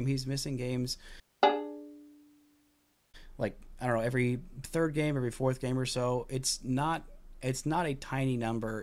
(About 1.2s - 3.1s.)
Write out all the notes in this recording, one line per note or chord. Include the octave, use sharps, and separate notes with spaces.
D4 G#4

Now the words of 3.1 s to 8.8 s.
like I don't know every third game, every fourth game or so. It's not it's not a tiny number.